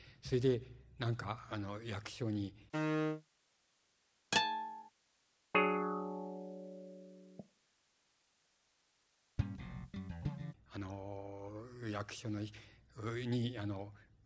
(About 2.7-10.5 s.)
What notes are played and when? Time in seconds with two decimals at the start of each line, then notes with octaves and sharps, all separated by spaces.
2.73 D#3
4.32 G#5 A5
5.54 F#3 D4 G#4 C#5
9.39 G2 A#2 G3 C#4
9.58 F1 B1 A#2
9.94 F#2 G3
10.09 E2
10.25 C3 F3 G3 A#3
10.37 G2 C#3 E3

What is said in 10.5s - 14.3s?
あの、役所の、に、あの、